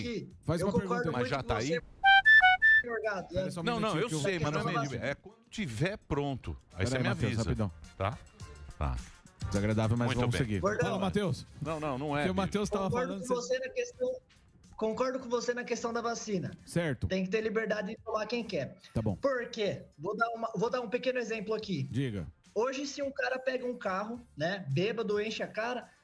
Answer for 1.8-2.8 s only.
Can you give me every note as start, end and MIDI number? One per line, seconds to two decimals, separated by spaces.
2.04 2.19 79
2.25 2.40 93
2.42 2.55 78
2.62 2.78 93